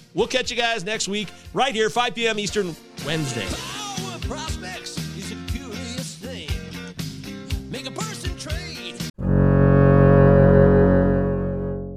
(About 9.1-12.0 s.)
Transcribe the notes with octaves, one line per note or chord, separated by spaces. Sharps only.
F#1 C#3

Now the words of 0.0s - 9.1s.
We'll catch you guys next week, right here, 5 p.m. Eastern, Wednesday. Make a person trade